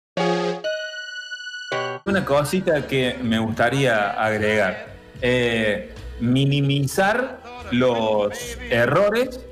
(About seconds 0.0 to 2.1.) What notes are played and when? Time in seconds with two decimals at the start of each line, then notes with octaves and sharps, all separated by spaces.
0.17 F3 G#4 C#5 F#5
0.64 D#5 F#6
1.72 B2 G4 C#5